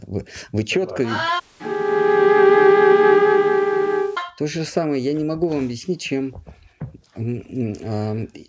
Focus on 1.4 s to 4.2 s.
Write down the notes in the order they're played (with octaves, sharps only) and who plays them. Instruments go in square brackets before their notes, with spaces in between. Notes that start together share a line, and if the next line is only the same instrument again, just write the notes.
[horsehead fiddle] G4 G#4